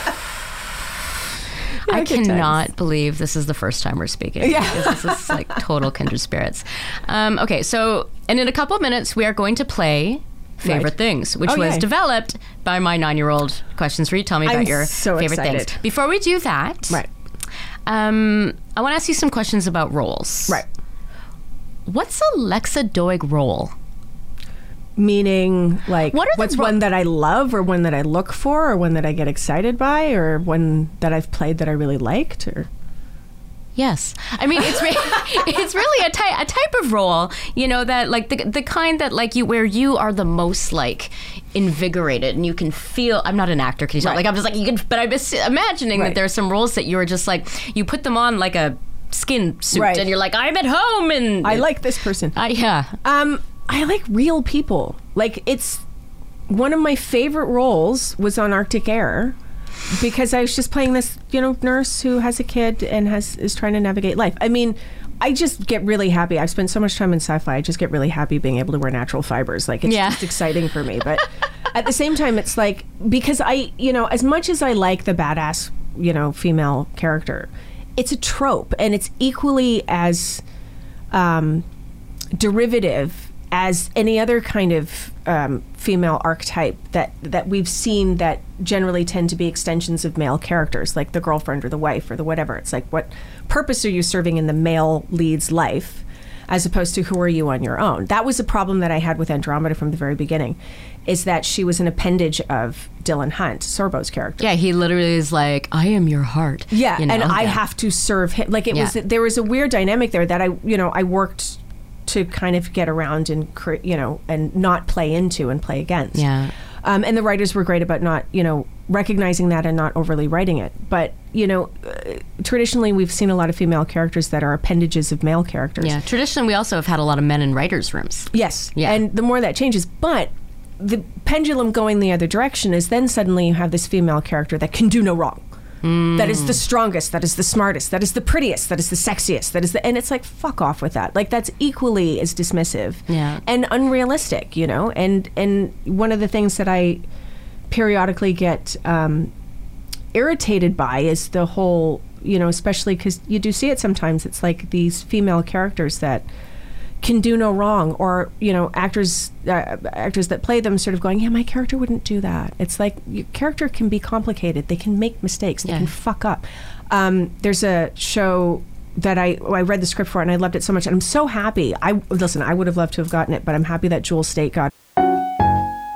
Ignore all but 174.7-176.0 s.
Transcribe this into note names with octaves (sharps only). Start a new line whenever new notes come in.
F#3 C#4 F4 F#5
F#1 G#5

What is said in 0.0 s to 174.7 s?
I good times. cannot believe this is the first time we're speaking. Yeah. this is like total kindred spirits. Um, okay, so and in a couple of minutes we are going to play favorite Right. things, which Oh, was yay. developed by my nine-year-old. Questions for you. Tell me about I'm your so favorite excited. things. Before we do that, Right. Um, I want to ask you some questions about roles. Right. What's a Lexa Doig role? Meaning, like, What are what's ro- one that I love, or one that I look for, or one that I get excited by, or one that I've played that I really liked, or Yes, I mean it's re- it's really a type a type of role, you know, that like the the kind that like you where you are the most like invigorated and you can feel. I'm not an actor, can you tell? Right. Like I'm just like you can, but I'm imagining that there are some roles that you're just like you put them on like a skin suit Right. and you're like I'm at home and I like this person. uh, yeah. Um, I like real people. Like it's one of my favorite roles was on Arctic Air because I was just playing this, you know, nurse who has a kid and has is trying to navigate life. I mean, I just get really happy. I've spent so much time in sci-fi. I just get really happy being able to wear natural fibers. Like it's Yeah. just exciting for me. But at the same time, it's like because I, you know, as much as I like the badass, you know, female character, it's a trope, and it's equally as um, derivative as any other kind of um, female archetype that that we've seen that generally tend to be extensions of male characters, like the girlfriend or the wife or the whatever. It's like what purpose are you serving in the male lead's life, as opposed to who are you on your own? That was a problem that I had with Andromeda from the very beginning, is that she was an appendage of Dylan Hunt, Sorbo's character. Yeah, he literally is like, I am your heart. Yeah, you know? and I Yeah. have to serve him. Like it was, there was a weird dynamic there that I, you know, I worked to kind of get around and, cre- you know, and not play into and play against. Yeah. Um, and the writers were great about not, you know, recognizing that and not overly writing it. But you know, uh, traditionally we've seen a lot of female characters that are appendages of male characters. Yeah, traditionally we also have had a lot of men in writers' rooms. Yes. Yeah. And the more that changes, but the pendulum going the other direction is then suddenly you have this female character that can do no wrong. That is the strongest, that is the smartest, that is the prettiest, that is the sexiest, that is the and it's like fuck off with that. Like that's equally as dismissive Yeah. and unrealistic, you know? And and one of the things that I periodically get um, irritated by is the whole, you know, especially because you do see it sometimes. It's like these female characters that can do no wrong, or you know, actors uh, actors that play them sort of going, yeah, my character wouldn't do that. It's like your character can be complicated. They can make mistakes. They Yeah. can fuck up. Um, there's a show that I I read the script for and I loved it so much and I'm so happy. I listen. I would have loved to have gotten it, but I'm happy that Jewel Staite got